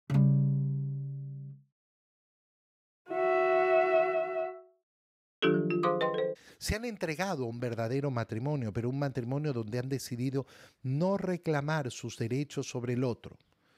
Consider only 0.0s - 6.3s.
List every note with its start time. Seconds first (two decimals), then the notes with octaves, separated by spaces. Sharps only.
0.10 C#3 G3
3.10 F#4 E5
5.42 D#3 F#3 D4 F4 G4 A4
5.54 F3
5.70 F4
5.83 G#4 C5 F5 C6 D6 D#6
6.01 B4 D#5 G5 C6
6.14 A4 C5